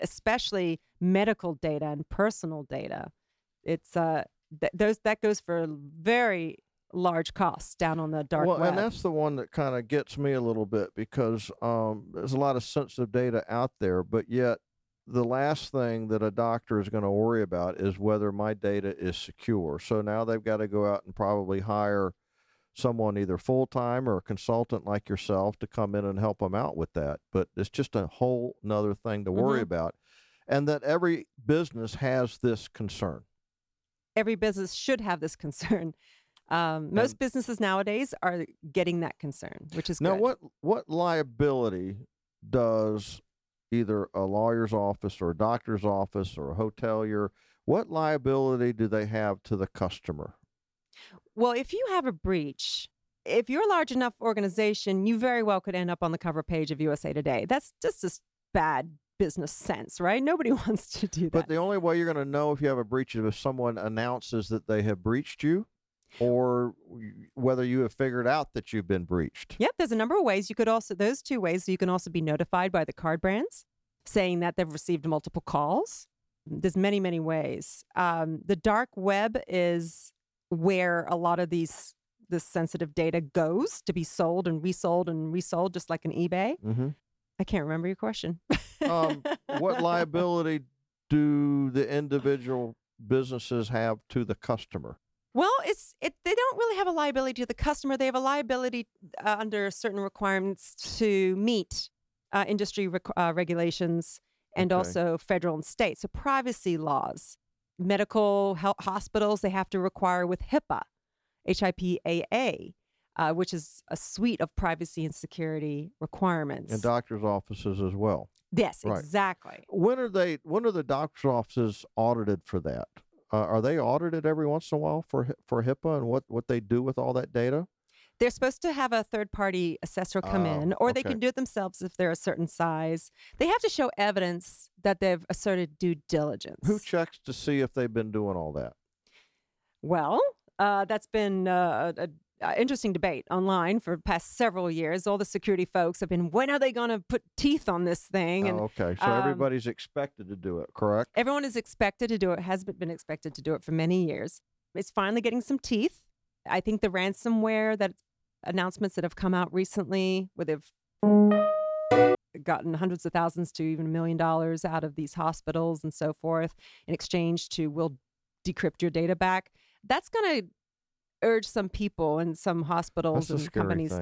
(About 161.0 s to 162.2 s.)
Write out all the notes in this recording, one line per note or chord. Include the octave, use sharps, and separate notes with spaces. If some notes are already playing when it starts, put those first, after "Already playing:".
G#3
D#5
D4 F#4 B4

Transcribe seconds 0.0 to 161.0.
especially medical data and personal data it's uh th- those that goes for very large costs down on the dark well, web and that's the one that kind of gets me a little bit because um, there's a lot of sensitive data out there, but yet the last thing that a doctor is going to worry about is whether my data is secure. So now they've got to go out and probably hire someone either full time or a consultant like yourself to come in and help them out with that. But it's just a whole nother thing to worry Mhm. about. And that every business has this concern. every business should have this concern um, most And- businesses nowadays are getting that concern which is Now, good. what what liability does either a lawyer's office or a doctor's office or a hotelier? What liability do they have to the customer? Well, if you have a breach, if you're a large enough organization, you very well could end up on the cover page of USA Today. That's just a bad business sense, right? Nobody wants to do that. But the only way you're going to know if you have a breach is if someone announces that they have breached you, or whether you have figured out that you've been breached. Yep, there's a number of ways. You could also, those two ways, you can also be notified by the card brands saying that they've received multiple calls. There's many, many ways. Um, the dark web is where a lot of these this sensitive data goes to be sold and resold and resold, just like an eBay. hmm I can't remember your question. Um, what liability do the individual businesses have to the customer? Well, it's it. They don't really have a liability to the customer. They have a liability uh, under certain requirements to meet uh, industry rec- uh, regulations and Okay. also federal and state. So privacy laws, medical hospitals they have to require with HIPAA, HIPAA, uh, which is a suite of privacy and security requirements. And doctors' offices as well. yes, Right. exactly. When are they? When are the doctor's offices audited for that? Uh, are they audited every once in a while for for HIPAA and what what they do with all that data? They're supposed to have a third party assessor come Oh, in, or they can do it themselves if they're a certain size. They have to show evidence that they've asserted due diligence. Who checks to see if they've been doing all that? Well, uh, that's been uh, a, a interesting debate online for the past several years. All the security folks have been, when are they going to put teeth on this thing? And oh, okay. So um, everybody's expected to do it, correct? everyone is expected to do it, has been expected to do it for many years. It's finally getting some teeth. I think the ransomware that announcements that have come out recently, where they've